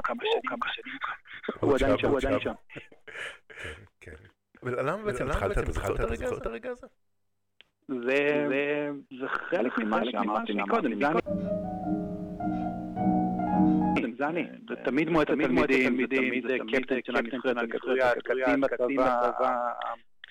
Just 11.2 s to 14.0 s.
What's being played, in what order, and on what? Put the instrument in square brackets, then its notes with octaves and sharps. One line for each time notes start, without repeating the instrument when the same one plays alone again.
[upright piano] G#1 F#2 D3 F3 G#3 D5
D#5
F#5
G#1 F#2 D3 F3 G#3 F5
B1 B2 A#3 F5
F#5
F5
B1 B2 A#3 F#5
F#5
F5
G#5
F#2 D#3 A#3 F#5
G#5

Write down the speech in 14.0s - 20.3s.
זה אני. זה תמיד מועצת תלמידים, זה תמיד קפטן של הנבחרת קצין בצבא.